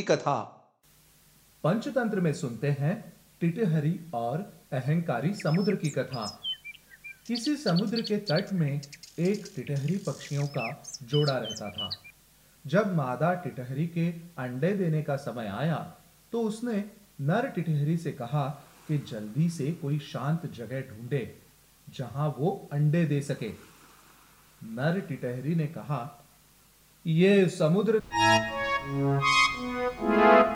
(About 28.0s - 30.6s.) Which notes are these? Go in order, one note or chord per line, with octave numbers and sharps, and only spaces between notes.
A2 E4 G#5 A#5 A#6
C#5
C#3
C6 C#6 D#6
B3
G#3 A3 B3 E4 F4 G#4